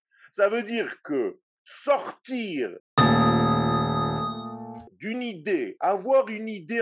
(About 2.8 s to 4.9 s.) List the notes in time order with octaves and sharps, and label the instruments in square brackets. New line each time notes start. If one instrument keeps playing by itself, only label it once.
[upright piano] D#1 [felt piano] A#2 A3 A6 [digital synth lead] D#6